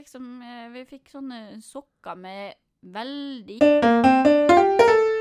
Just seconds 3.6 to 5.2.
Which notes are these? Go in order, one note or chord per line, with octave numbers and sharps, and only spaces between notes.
D4
A#3
C4
D4
F4
G4
A#4
A4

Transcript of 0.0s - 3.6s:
liksom eh, Vi fikk sånne sokker med veldig